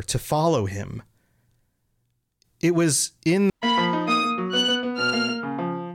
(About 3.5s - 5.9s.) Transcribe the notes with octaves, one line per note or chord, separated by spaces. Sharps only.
A#3 B5
F3
D#4
A#3 D#6
A#3
F#3
B3 F#6
B3
B3
B2 F6
A#3
A#3
C#3
F3